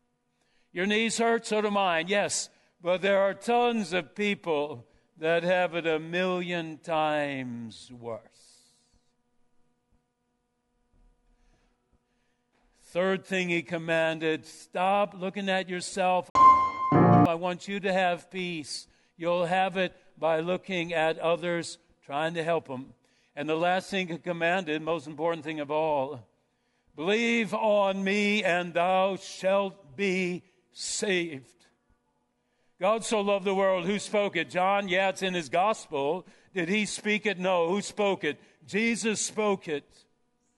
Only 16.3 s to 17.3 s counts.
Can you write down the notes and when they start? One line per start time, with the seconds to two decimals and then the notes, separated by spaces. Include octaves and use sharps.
16.35 C6
16.92 A#1 D3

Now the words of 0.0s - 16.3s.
Your knees hurt, so do mine, yes, but there are tons of people that have it a million times worse. Third thing he commanded stop looking at yourself.